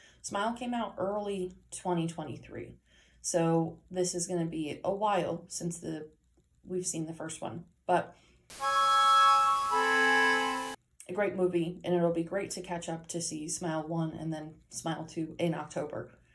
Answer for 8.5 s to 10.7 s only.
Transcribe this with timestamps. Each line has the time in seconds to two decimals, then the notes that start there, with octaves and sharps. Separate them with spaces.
8.62 C#5 G#5 E6
9.72 C4 A4 G#5 B5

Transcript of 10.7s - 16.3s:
a great movie and it'll be great to catch up to see Smile 1 and then Smile 2 in October.